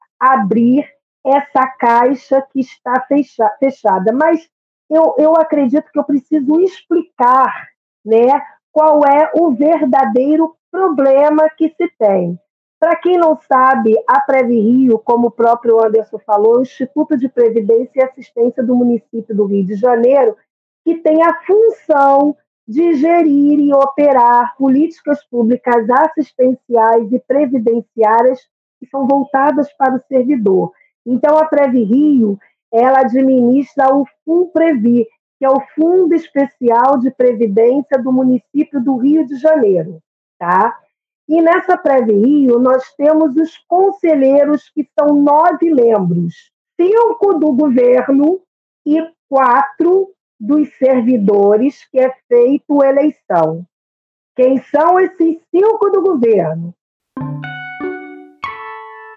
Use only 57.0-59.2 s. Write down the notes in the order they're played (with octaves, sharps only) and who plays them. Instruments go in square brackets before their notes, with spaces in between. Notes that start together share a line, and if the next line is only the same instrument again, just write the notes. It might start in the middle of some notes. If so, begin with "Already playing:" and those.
[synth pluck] D3 C4
[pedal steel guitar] F#5
[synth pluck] D4 F#4
[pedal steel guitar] A4 B5 C#6